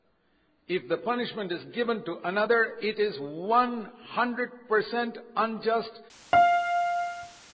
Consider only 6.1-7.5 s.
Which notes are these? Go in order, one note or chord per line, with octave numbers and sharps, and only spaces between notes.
F5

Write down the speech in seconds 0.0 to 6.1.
If the punishment is given to another, it is 100% unjust